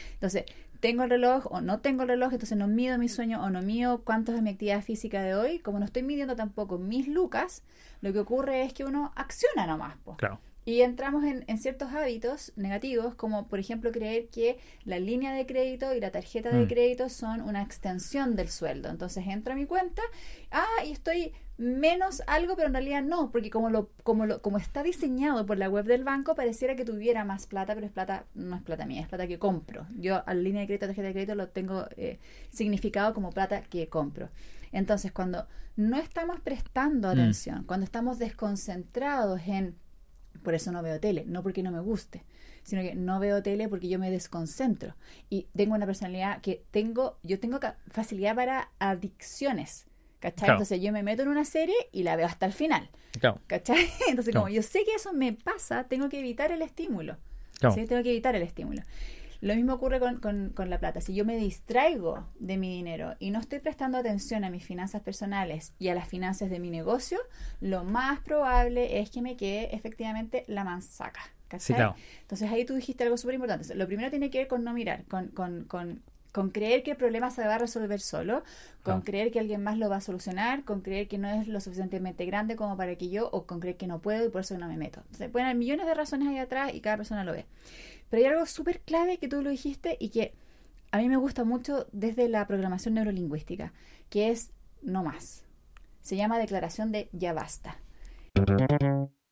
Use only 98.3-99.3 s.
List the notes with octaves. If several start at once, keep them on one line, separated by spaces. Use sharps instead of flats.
G2
G2
C3
D3
C#3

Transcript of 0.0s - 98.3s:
Entonces, tengo el reloj o no tengo el reloj, entonces no mido mi sueño o no mido cuánto es mi actividad física de hoy. Como no estoy midiendo tampoco mis lucas, lo que ocurre es que uno acciona nomás. po. Claro. Y entramos en, en ciertos hábitos negativos, como por ejemplo creer que la línea de crédito y la tarjeta de Mm. crédito son una extensión del sueldo. Entonces entro a mi cuenta, ah, y estoy menos algo, pero en realidad no, porque como lo, como lo, como está diseñado por la web del banco, pareciera que tuviera más plata, pero es plata, no es plata mía, es plata que compro. Yo a la línea de crédito, tarjeta de crédito lo tengo eh, significado como plata que compro. Entonces, cuando no estamos prestando Mm. atención, cuando estamos desconcentrados en por eso no veo tele, no porque no me guste, sino que no veo tele porque yo me desconcentro y tengo una personalidad que tengo, yo tengo facilidad para adicciones, ¿cachai? Claro. Entonces yo me meto en una serie y la veo hasta el final, Claro. ¿cachai? Entonces Claro. como yo sé que eso me pasa, tengo que evitar el estímulo. ¿sí? Tengo que evitar el estímulo. Lo mismo ocurre con, con- con la plata. Si yo me distraigo de mi dinero y no estoy prestando atención a mis finanzas personales y a las finanzas de mi negocio, lo más probable es que me quede efectivamente la. Sí, claro. Entonces ahí tú dijiste algo súper importante. Lo primero tiene que ver con no mirar, con, con, con, con creer que el problema se va a resolver solo, con creer que alguien más lo va a solucionar, con creer que no es lo suficientemente grande como para que yo, o con creer que no puedo y por eso no me meto. Entonces pueden haber millones de razones ahí atrás y cada persona lo ve. Pero hay algo súper clave que tú lo dijiste y que a mí me gusta mucho desde la programación neurolingüística, que es no más. Se llama declaración de ya basta.